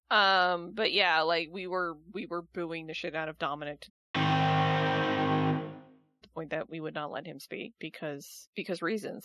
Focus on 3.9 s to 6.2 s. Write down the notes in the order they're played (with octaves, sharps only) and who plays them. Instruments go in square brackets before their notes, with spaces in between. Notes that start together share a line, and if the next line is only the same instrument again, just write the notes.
[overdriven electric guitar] D#3 C4